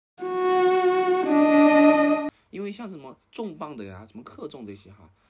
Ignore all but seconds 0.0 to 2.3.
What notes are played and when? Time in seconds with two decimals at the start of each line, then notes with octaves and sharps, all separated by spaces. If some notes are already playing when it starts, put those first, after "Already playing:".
0.23 F#4
1.27 D4 D#5